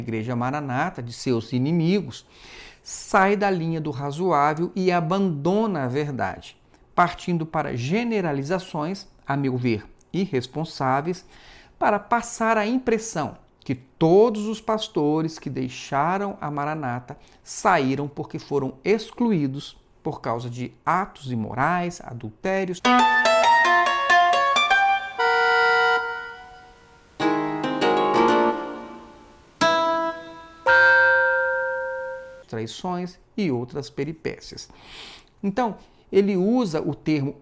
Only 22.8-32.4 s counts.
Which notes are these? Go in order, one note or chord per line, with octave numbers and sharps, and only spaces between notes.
B3
A5
E5
A#5
F4
C#5
F4
C#5
D6
G5
A#4 F#5 B5
D#3 G#3 E4 G#4
C4
F#3 G#3 A#4
C#5
F3 A#3 E4
A3 A#3 D4
E4
C5 A#5 F6 G6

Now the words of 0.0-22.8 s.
Igreja Maranata de seus inimigos, sai da linha do razoável e abandona a verdade, partindo para generalizações, a meu ver, irresponsáveis, para passar a impressão que todos os pastores que deixaram a Maranata saíram porque foram excluídos por causa de atos imorais, adultérios,